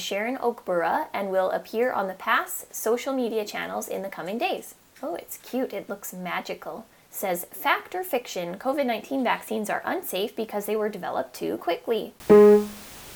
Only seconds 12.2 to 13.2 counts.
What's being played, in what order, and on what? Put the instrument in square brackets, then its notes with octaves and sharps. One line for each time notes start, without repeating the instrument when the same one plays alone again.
[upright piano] G#3